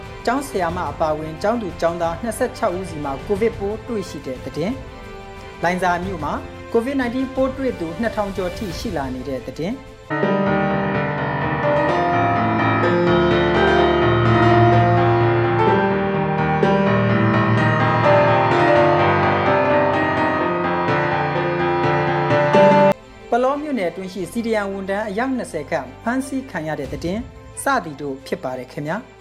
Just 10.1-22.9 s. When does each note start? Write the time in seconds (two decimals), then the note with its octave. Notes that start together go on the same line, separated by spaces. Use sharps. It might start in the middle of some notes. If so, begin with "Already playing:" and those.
Already playing: D3 D#4
10.23 G3
10.46 D#2
10.70 F1
10.95 D3
11.18 F1
11.41 D#2
11.63 F1 D4
11.76 D#4
11.88 F3 F4
12.13 A1
12.36 A2
12.59 A1
12.83 F3
13.07 D2
13.31 D3
13.55 D2 G4
13.67 F4
13.78 F3 D#4
14.02 A#1
14.25 A2 F4
14.34 D#4
14.42 F4
14.49 A#1
14.72 F3
14.97 F2
15.20 D3
15.44 F2
15.59 A4
15.67 G3 G4
15.90 D#2
16.14 D#3
16.38 D#2
16.63 G3
16.86 A#1
17.09 A2
17.33 A#1
17.57 D#3 D#4
17.80 F2
18.04 C3 D4
18.28 F2
18.51 D3 F4
18.59 D#4
18.68 D4
18.76 G1 D#4
18.99 G2
19.23 G1
19.46 C3 D4
19.65 D4
19.70 G1 D#4
19.93 F2 D#4
20.17 G1 D#4
20.40 F3
20.64 F2
20.88 D3
21.11 F2
21.35 F3
21.59 F2
21.83 D3
22.07 F2
22.30 D3 D4
22.53 G3 D4
22.71 D4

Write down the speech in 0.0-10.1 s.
ကျောင်းဆရာမအပါဝင်ကျောင်းသူကျောင်းသား26ဦးစီမှာကိုဗစ်ပိုးတွေ့ရှိတဲ့တဲ့ လိုင်ဇာမြို့မှာ COVID-19 ပိုးတွေ့သူ2000ကျော်ထိရှိလာနေတဲ့တဲ့